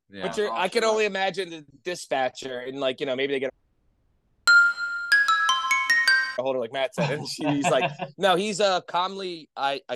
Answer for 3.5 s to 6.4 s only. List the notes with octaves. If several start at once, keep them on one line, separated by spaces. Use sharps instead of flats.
F6
G#6
E6
C6
C#7
A#6
G6